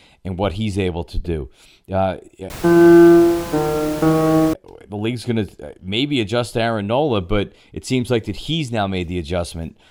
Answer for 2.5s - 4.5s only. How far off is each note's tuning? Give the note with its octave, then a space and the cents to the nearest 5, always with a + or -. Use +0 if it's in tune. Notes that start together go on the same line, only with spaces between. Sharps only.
F3 -45
D#3 -35
D#3 +35